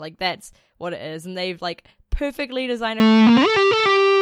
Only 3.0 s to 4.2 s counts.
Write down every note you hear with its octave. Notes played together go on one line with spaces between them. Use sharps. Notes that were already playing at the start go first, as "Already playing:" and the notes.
Already playing: A3
A#3
C4
A4
G4
A4
G4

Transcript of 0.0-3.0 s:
Like that's what it is. And they've like perfectly designed